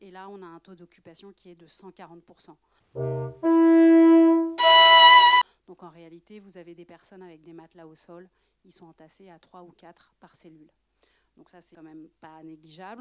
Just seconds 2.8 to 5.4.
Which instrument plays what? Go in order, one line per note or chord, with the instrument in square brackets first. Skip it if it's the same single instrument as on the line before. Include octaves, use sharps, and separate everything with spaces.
[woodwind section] D#2 C3
E4
[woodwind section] E5 [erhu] B5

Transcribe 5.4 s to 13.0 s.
Donc en réalité, vous avez des personnes avec des matelas au sol. Ils sont entassés à 3 ou 4 par cellule. Donc ça, c'est quand même pas négligeable.